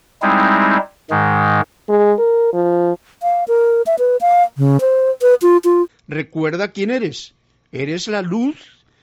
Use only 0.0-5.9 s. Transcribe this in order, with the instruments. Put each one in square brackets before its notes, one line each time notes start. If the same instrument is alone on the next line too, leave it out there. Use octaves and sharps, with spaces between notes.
[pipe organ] G3 G#3 C4 D#4 E4
G#2 D#3 G#3
[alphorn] G#3
A#4
F3
[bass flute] F5
A#4
E5
B4
F5
C#3
C5
B4
F4
F4